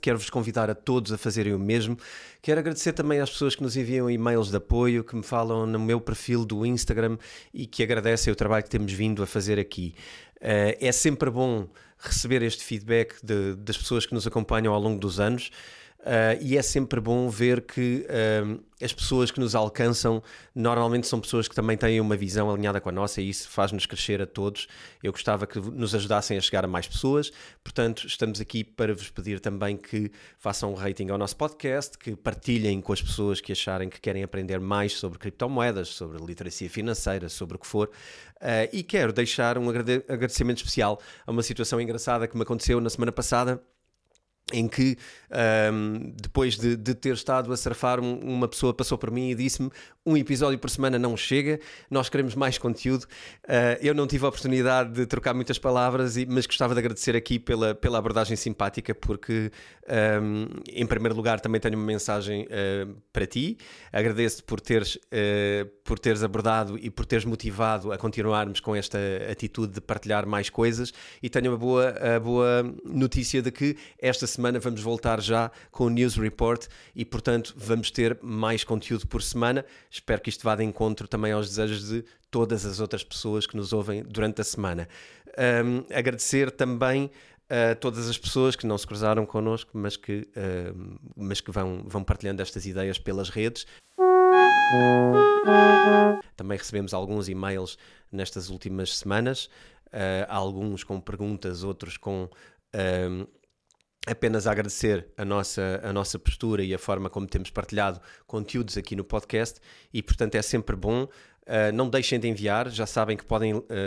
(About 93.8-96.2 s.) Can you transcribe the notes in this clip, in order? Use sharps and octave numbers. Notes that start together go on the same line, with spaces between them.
F#4
G#5
B2
G#4
G#3 G4 G#5
G#3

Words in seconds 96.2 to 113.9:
Também recebemos alguns e-mails nestas últimas semanas, uh, alguns com perguntas, outros com uh, apenas a agradecer a nossa, a nossa postura e a forma como temos partilhado conteúdos aqui no podcast e, portanto, é sempre bom. Uh, não deixem de enviar, já sabem que podem uh,